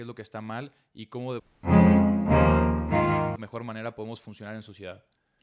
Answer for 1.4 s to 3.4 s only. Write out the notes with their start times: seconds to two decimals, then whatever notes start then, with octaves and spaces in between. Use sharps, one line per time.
1.65 F2 C#3 G#3
2.27 D#2 C#3 F3 A#3
2.89 G#2 D#3 A#3 F4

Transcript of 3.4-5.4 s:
mejor manera podemos funcionar en sociedad.